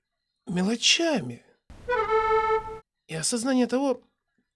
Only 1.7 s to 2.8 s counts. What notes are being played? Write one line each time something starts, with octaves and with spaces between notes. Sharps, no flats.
B4
A4
G#4
A4